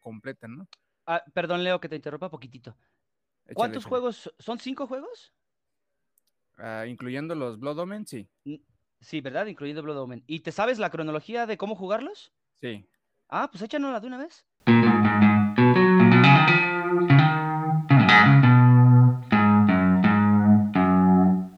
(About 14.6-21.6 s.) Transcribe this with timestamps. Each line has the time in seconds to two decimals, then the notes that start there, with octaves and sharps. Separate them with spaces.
14.68 A#2
14.83 A#2
14.87 G#2
15.05 G#2
15.22 G#2
15.58 B2
15.76 F#3
16.00 A#2
16.11 B2
16.23 C#3
16.35 D#3
16.47 F3
17.10 C#3
17.18 D#3
17.91 C#3
18.01 F#2
18.08 G#2
18.26 C#3
18.43 B2
19.32 G#2
19.69 F#2
20.04 G#2
20.76 F#2